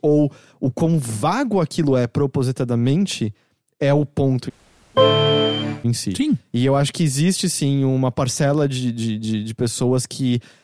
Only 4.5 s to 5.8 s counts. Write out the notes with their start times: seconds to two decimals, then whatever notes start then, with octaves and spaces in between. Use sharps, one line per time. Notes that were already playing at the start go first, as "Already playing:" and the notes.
4.97 A2 D3 A3 C5 D7 G7